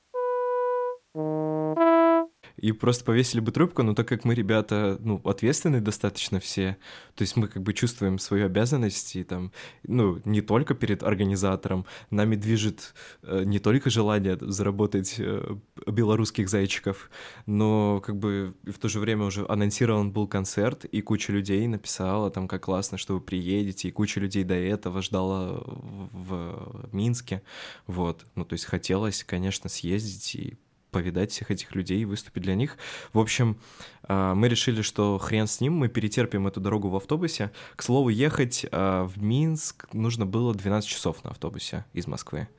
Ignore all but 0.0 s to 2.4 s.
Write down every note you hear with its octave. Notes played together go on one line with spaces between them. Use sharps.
B4
D#3
E4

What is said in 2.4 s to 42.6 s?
И просто повесили бы трубку, но так как мы, ребята, ну, ответственные достаточно все, то есть мы как бы чувствуем свою обязанность, и там, ну, не только перед организатором, нами движет э, не только желание заработать э, белорусских зайчиков, но как бы в то же время уже анонсирован был концерт, и куча людей написала там, как классно, что вы приедете, и куча людей до этого ждала в, в Минске, вот, ну, то есть хотелось, конечно, съездить и повидать всех этих людей и выступить для них. В общем, а, мы решили, что хрен с ним, мы перетерпим эту дорогу в автобусе. К слову, ехать а, в Минск нужно было 12 часов на автобусе из Москвы.